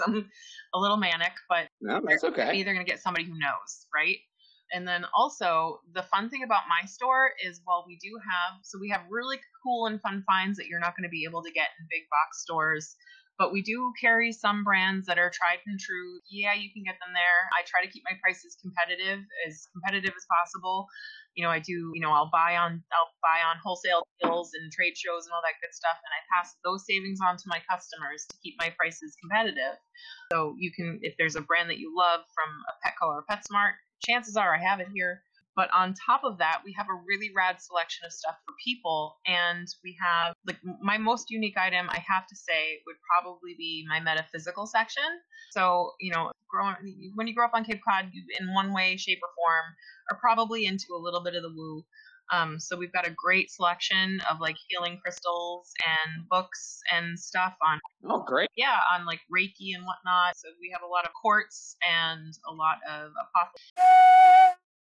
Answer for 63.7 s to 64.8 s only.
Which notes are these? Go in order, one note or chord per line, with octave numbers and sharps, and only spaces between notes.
F#5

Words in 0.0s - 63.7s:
I'm a little manic, but no, that's okay. They're either going to get somebody who knows, right? And then also, the fun thing about my store is while we do have, so we have really cool and fun finds that you're not going to be able to get in big box stores. But we do carry some brands that are tried and true. Yeah, you can get them there. I try to keep my prices competitive, as competitive as possible. You know, I do, you know, I'll buy on I'll buy on wholesale deals and trade shows and all that good stuff and I pass those savings on to my customers to keep my prices competitive. So you can if there's a brand that you love from a Petco or PetSmart, chances are I have it here. But on top of that, we have a really rad selection of stuff for people. And we have, like, my most unique item, I have to say, would probably be my metaphysical section. So, you know, growing, when you grow up on Cape Cod, you, in one way, shape, or form, are probably into a little bit of the woo. Um, so we've got a great selection of like healing crystals and books and stuff on. Oh, great! Yeah, on like Reiki and whatnot. So we have a lot of quartz and a lot of apothecary.